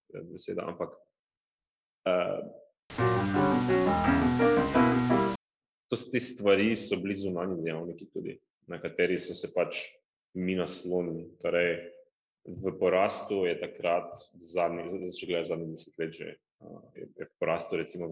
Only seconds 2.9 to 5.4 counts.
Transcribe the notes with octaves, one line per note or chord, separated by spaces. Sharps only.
A#2 F#3
G2
D3 G3 C#4
B2
F#3 C#4
E1
E2 C#3
B2
A#3 D4 A#4
C#2
B2 A#3 E4 B4
B2
G3 A#3 E4